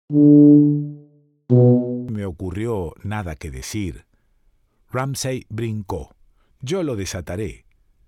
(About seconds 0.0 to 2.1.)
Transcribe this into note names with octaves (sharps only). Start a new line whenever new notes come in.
D3
B2